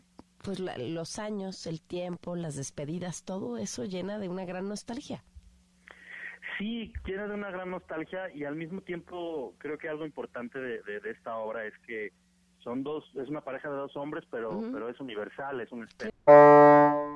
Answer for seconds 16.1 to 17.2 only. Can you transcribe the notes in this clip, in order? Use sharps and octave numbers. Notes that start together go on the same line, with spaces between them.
D3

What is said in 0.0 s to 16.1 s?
pues los años, el tiempo, las despedidas, todo eso llena de una gran nostalgia. Sí, llena de una gran nostalgia y al mismo tiempo creo que algo importante de, esta obra es que son dos, es una pareja de dos hombres, pero, pero es universal, es un espejo.